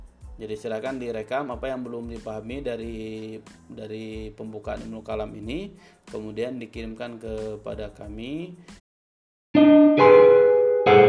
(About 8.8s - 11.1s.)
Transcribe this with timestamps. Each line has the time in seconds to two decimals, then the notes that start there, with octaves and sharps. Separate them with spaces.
9.55 D4 D#5
9.98 G4 G#4 B4 G#5 C6
10.86 G#4 A4 C5 F#5